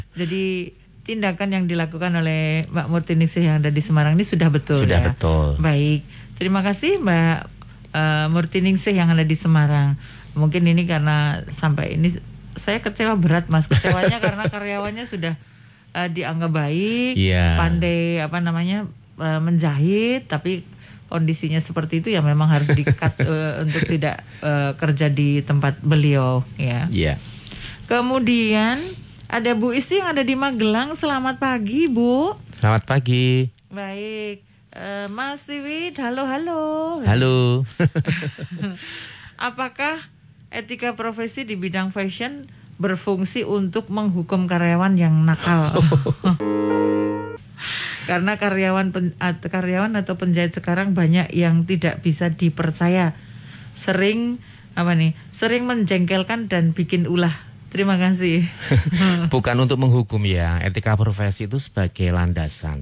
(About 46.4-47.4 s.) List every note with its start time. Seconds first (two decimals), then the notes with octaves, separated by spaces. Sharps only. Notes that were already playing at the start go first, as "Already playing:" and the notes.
Already playing: G#2 A4
46.70 A#4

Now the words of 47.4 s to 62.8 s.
Karena karyawan pen- karyawan atau penjahit sekarang banyak yang tidak bisa dipercaya. Sering apa nih? Sering menjengkelkan dan bikin ulah. Terima kasih. Bukan untuk menghukum ya, etika profesi itu sebagai landasan